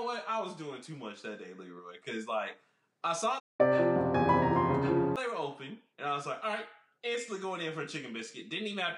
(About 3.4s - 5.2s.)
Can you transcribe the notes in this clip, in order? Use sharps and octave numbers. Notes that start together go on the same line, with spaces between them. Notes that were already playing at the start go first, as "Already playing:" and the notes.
C3 D5
F3
F#1
E2 G#5
B5
C3
A#5
F3 C6
C#3
F3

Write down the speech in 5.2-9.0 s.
they were open, and I was like, all right, instantly going in for a chicken biscuit. Didn't even have